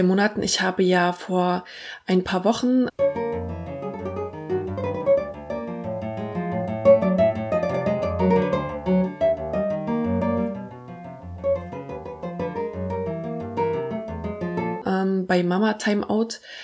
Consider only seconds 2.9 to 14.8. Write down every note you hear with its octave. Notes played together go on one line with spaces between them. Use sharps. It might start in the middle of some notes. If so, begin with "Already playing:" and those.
D3 C#5
A#3 A#4
F2
E3
C#3
G3 G#4
A4
F#2
G4
G#3 G#4
D#3
G2 F#4
G2
C5
D#3 B4
B4
C3
C#5
D2 D5
D2
A#3 D5
F3
A2
A2
G#3
F3
A2
A2
A3 C#5
F#3 D5
A2 E5
A2
F3 D#5
D5
C3
D5
G#3 D#5
F2 D5
F#3 A#4
A#4
D3
B4
D2 C5
D2
F#3
D3
D#2 E5
D#2
G3 D#5
D#3
A#3
F#2
A#3 D5
G3
B2
B2
F3
C3
F2
F2
C#5
F3 C5
C#3 B4
D#2 B4
D#2 B4
F3 C5
D3 B4
G#3 A#4
F#2
G3 A#4
E3
A#3
G2
E3 A#4
C3
A3
E2
G#3
F3
A#2 A4